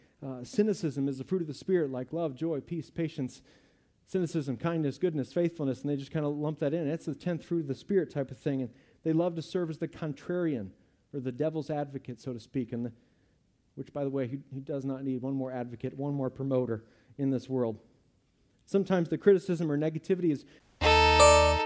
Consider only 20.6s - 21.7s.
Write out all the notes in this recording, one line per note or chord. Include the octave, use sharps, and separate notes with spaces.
D#2 D#4 A4
D5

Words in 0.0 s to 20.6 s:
uh, cynicism is the fruit of the Spirit, like love, joy, peace, patience, cynicism, kindness, goodness, faithfulness, and they just kind of lump that in. It's the tenth fruit of the Spirit type of thing. And they love to serve as the contrarian or the devil's advocate, so to speak. And the, which, by the way, he, he does not need one more advocate, one more promoter in this world. Sometimes the criticism or negativity is,